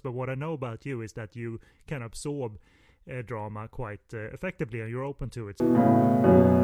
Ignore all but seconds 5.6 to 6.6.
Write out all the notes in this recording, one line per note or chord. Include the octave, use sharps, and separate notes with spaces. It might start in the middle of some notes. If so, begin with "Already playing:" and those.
Already playing: B2 E3
A2 C#3
F#2 B2